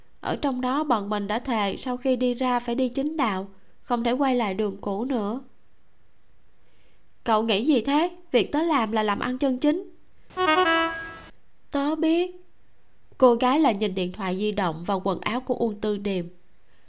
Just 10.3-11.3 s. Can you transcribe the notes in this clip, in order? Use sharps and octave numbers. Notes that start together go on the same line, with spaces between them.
F#4
D#4
F#4
E4